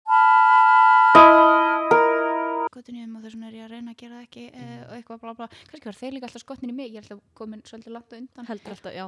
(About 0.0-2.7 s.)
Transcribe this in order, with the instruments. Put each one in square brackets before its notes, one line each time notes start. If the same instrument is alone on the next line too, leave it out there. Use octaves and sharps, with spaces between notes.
[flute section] A5 B5 F6
[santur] E4 D#5
A#4